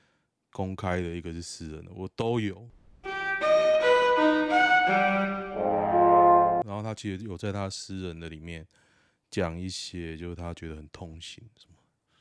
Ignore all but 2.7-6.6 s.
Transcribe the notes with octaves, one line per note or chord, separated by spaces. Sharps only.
G4
D#5
B4
D#4
F#5
G3
F2 G#2
F4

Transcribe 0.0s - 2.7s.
公开的，一个是私人的，我都有。